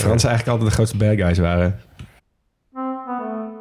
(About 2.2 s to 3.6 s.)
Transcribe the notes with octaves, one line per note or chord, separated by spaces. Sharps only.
C4
B3
A3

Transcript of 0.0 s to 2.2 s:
Fransen eigenlijk altijd de grootste bad guys waren.